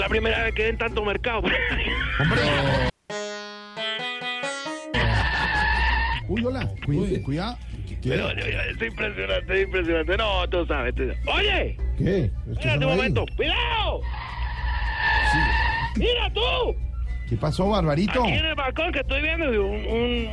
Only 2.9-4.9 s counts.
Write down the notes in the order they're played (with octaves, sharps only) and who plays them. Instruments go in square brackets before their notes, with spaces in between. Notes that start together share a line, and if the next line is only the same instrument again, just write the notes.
[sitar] G#3
A3
B3
B3
C#4
D#4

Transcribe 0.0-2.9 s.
la primera vez que ven tanto mercado. ¡Hombre!